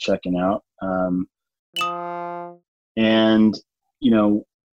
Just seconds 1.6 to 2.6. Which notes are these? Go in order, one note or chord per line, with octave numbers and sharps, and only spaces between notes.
F3 D#6 E7 F#7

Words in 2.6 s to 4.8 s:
and you know